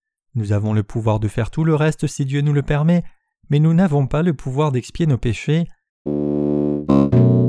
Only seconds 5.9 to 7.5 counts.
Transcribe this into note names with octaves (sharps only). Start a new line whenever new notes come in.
D2
C#2
F#2 B2 A3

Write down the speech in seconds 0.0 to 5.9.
Nous avons le pouvoir de faire tout le reste si Dieu nous le permet, mais nous n'avons pas le pouvoir d'expier nos péchés.